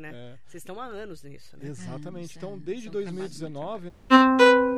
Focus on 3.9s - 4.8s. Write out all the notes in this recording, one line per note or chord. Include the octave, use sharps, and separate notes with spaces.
C4
B4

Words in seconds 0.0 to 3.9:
né? É. Vocês estão há anos nisso, né? Exatamente. Então, desde 2019,